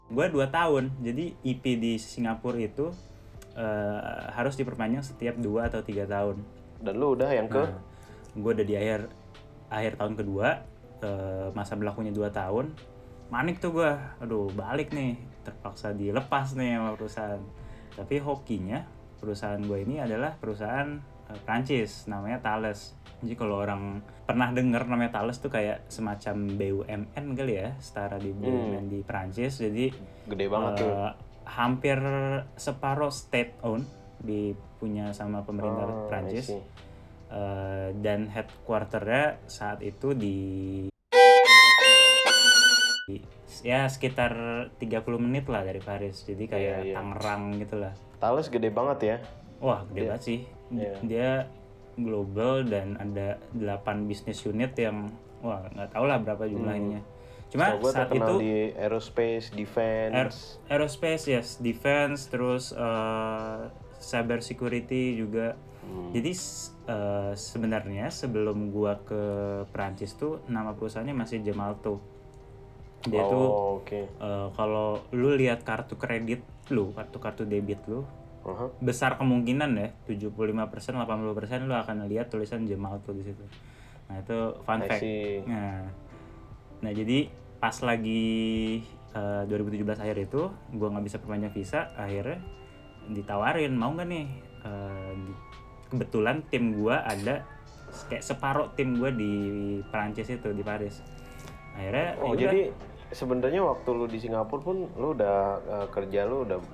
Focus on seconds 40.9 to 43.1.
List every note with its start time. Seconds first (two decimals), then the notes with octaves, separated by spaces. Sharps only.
41.13 B4 G5
41.46 C6 A#6
41.81 C5 F7
42.28 F#6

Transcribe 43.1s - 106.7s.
ya sekitar 30 menit lah dari Paris jadi kayak Iya, iya. Tangerang gitu lah Thales gede banget ya. wah gede banget sih Iya. dia global dan ada 8 bisnis unit yang wah nggak tahu lah berapa jumlah ininya cuma So, saat itu di aerospace, defense. Aer- aerospace yes, defense terus eh, cyber security juga. Hmm. Jadi eh, sebenarnya sebelum gua ke Prancis tuh nama perusahaannya masih Gemalto. Dia tuh oh, oke. eh, kalau lu lihat kartu kredit lu, kartu-kartu debit lu, Aha. besar kemungkinan ya 75% 80% lu akan lihat tulisan Gemalto di situ. Nah, itu fun fact. Nah, nah jadi pas lagi eh, 2017 akhir itu gua nggak bisa perpanjang visa, akhirnya ditawarin mau nggak nih di- kebetulan tim gua ada kayak separuh tim gua di Prancis itu di Paris. Akhirnya Oh, yaudah. jadi sebenarnya waktu lu di Singapura pun lu udah eh, kerja lu udah